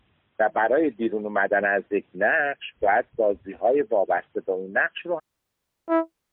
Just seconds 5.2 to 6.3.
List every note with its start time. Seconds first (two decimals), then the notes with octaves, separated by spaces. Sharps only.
5.89 E4